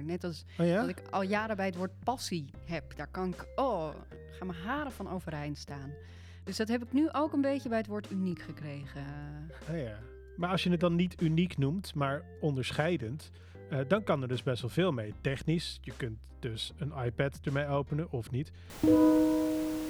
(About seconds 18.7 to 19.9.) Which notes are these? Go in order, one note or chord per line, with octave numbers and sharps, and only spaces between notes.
D#4 B4